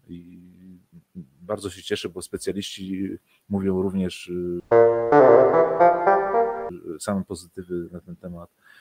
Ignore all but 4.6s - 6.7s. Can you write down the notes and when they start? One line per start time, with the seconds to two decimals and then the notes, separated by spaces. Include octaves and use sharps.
4.71 A#2
5.12 D3
5.20 C3
5.28 A#2
5.36 C3
5.53 E3
5.79 F3
6.07 G3
6.33 A#3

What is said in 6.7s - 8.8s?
same pozytywy na ten temat.